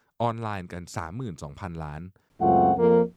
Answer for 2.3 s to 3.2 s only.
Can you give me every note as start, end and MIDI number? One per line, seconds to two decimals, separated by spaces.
2.40 2.72 37
2.40 2.72 42
2.40 2.72 57
2.40 2.72 60
2.40 2.72 65
2.40 2.72 78
2.78 3.01 41
2.78 3.01 58